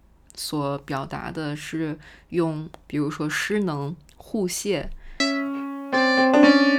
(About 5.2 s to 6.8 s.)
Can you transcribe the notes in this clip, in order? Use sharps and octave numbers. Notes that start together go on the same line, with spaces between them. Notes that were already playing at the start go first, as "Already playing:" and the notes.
Already playing: C#4 E5
C4 D5
C4
D4
C#4 D5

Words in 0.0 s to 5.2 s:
所表达的是用，比如说失能、互泄、